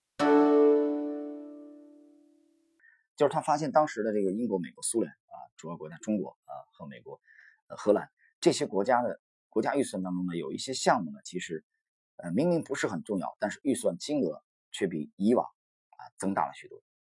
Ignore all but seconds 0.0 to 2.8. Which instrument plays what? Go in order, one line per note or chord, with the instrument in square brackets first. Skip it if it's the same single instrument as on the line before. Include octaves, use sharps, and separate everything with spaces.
[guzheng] D4 E4 F#4 A4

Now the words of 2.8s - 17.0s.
就是他发现当时的这个英国、美国、苏联啊，主要国家中国啊和美国、荷兰这些国家的国家预算当中呢，有一些项目呢，其实呃明明不是很重要，但是预算金额却比以往啊增大了许多。